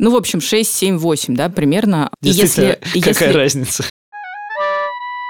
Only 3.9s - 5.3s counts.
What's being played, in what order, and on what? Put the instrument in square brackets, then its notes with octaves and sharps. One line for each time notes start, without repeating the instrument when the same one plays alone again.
[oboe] G#5
F#5
G#5
A5
[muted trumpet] D5 [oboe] B5
[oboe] B5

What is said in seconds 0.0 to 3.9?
Ну, в общем, 6, 7, 8, да, примерно. И Действительно, если, какая если- разница?